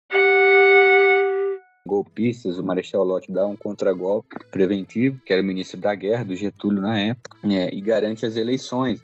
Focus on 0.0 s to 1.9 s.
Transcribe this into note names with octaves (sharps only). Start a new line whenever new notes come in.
G4 F#5